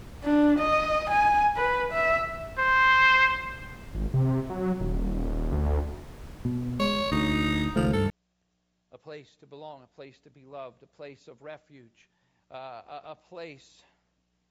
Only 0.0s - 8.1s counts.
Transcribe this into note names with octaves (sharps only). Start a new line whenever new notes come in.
D4
D#5
G#5
B4
E5
C5
G#1
C3
F#3
D#1
D2
B2
G#3 C#5
D2 D#4
C#2 D#3 F3 A3
G2 A4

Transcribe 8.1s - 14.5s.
A place to belong, a place to be loved, a place of refuge, uh, a, a place